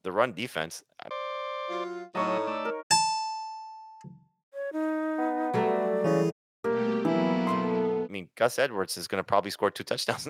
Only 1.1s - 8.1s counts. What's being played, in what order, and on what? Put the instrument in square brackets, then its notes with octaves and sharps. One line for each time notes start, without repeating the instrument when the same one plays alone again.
[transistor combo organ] C5 D5
[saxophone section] F#3 F4
[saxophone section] A2 [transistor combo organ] F#3 A4 D#5 [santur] D#4 C#5 A#5
[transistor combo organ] A3 D5 E6
[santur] A#4
[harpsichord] A5
[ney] C#5
D#4
[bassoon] B3
[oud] F#3 G3 A3 [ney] D5
[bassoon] C#3 [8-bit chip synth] E3 E4 G#4
[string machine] B2 A3 G4 [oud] G3 [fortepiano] A#3
[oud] F2 [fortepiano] E3 [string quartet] F#3 A#3 E4 [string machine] B3
[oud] F#2 B2 A3 [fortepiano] C6